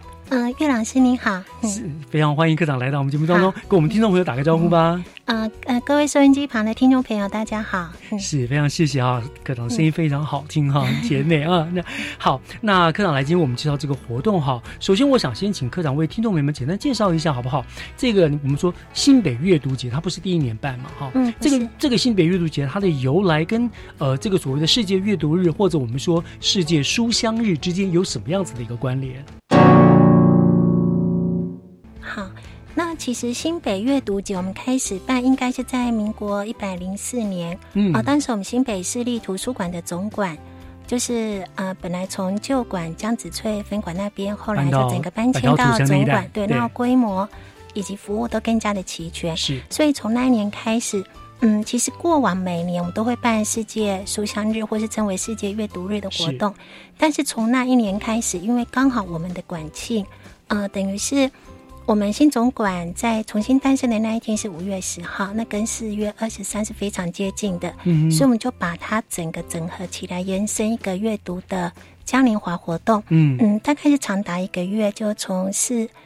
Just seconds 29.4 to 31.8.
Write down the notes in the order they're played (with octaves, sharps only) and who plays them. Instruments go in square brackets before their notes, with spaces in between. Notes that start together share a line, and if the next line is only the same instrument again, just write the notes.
[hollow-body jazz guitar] F2 A#2 D3 F#3 C#4